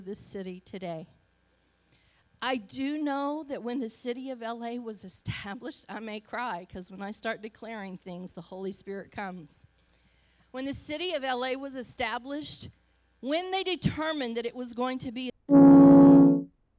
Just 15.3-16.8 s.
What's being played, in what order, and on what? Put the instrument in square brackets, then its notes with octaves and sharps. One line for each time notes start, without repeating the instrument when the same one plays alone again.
[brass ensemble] D#3 F3 A3 B3 C#4